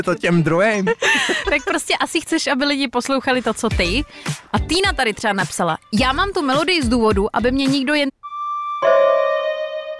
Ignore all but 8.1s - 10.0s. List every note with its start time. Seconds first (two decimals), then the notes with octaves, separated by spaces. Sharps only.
8.24 D6
8.82 C5 C#5 D#5 E5 C6